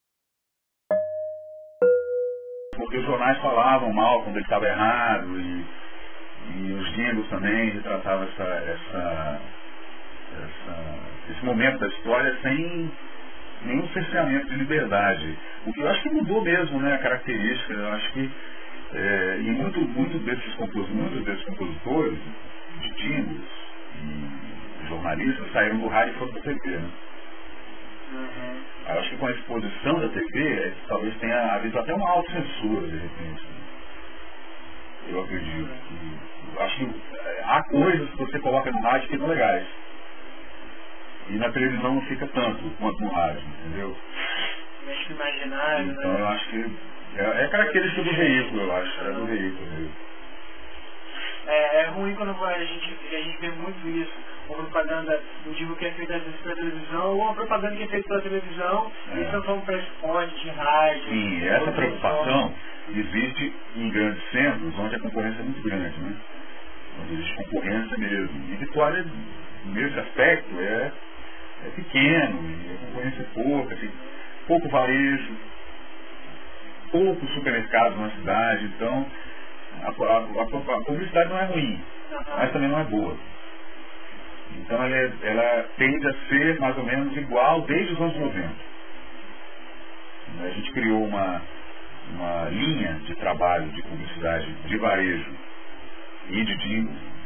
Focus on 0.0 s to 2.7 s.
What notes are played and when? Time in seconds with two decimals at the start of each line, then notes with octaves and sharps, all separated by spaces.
0.91 D#5
1.82 B4